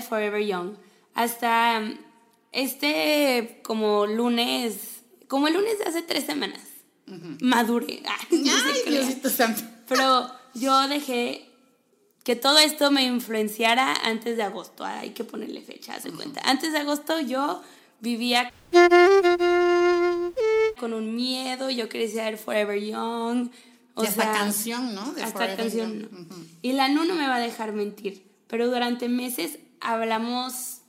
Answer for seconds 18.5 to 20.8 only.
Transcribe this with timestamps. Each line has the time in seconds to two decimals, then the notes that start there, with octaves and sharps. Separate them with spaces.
18.73 F4
18.90 F4
19.07 G4
19.23 F4
19.39 F4
20.37 C5
20.40 A4